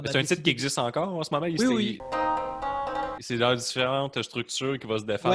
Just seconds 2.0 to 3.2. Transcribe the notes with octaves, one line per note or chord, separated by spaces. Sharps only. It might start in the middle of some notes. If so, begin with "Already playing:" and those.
Already playing: C3
A#3 C4 D#4
D#3 C4
G#3 C#4
D#3 C4
C#4
C4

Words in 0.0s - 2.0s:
C'est un titre qui existe encore en ce moment? Oui, c'est- oui.